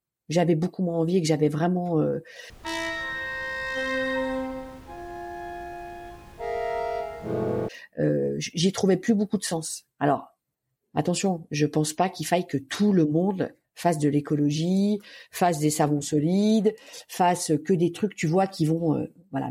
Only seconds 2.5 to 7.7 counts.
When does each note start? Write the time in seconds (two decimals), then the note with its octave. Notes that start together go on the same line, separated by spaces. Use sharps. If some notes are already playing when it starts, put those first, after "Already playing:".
2.65 E4 A#5
3.00 C5
3.76 C4
4.88 F4 G#5
6.40 G#4 A#4 E5 F5 A#5
7.21 G2 B2 E3 F3 G#3 A3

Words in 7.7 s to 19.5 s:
euh, j'y trouvais plus beaucoup de sens. Alors attention, je pense pas qu'il faille que tout le monde fasse de l'écologie, fasse des savons solides, fasse que des trucs, tu vois, qui vont, euh, voilà.